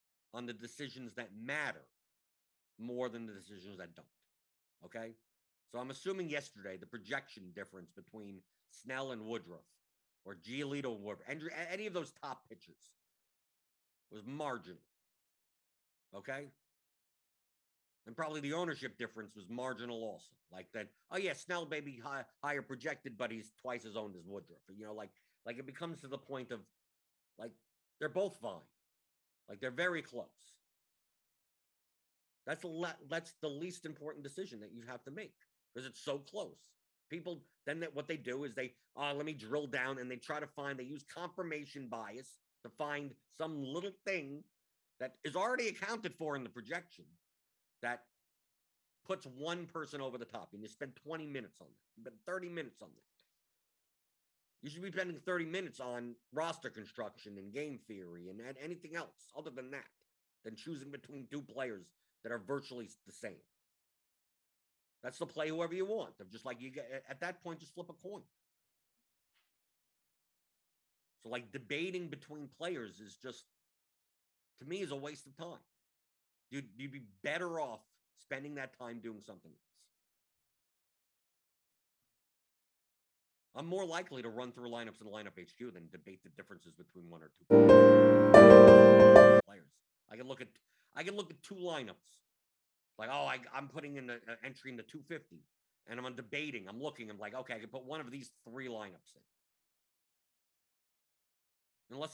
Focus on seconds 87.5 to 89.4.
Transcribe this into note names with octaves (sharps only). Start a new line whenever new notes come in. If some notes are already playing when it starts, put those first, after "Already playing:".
Already playing: A2 G3 A#3 D4 A#4
C5
A2 G3 A#3 D5
C5
C5
C5
D5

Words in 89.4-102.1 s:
players. I can look at I can look at two lineups, like oh I, I'm putting in an uh, entry in the 250, and I'm debating. I'm looking. I'm like okay, I can put one of these three lineups in, unless